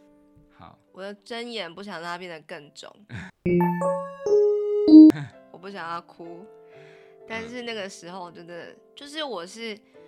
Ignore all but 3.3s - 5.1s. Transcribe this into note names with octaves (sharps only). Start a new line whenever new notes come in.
F3
A5
C#5
G#4
D#4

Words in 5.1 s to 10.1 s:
我不想要哭。但是那个时候真的就是我是